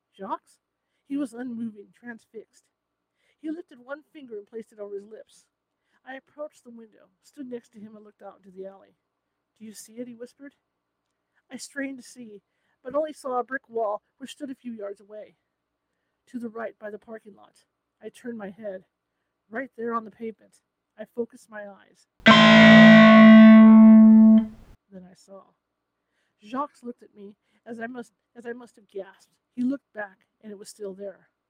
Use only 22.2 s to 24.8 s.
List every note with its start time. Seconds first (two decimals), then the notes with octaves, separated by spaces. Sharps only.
22.27 A3 C6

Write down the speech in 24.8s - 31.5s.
Then I saw. Jacques looked at me as I must as I must have gasped. He looked back, and it was still there.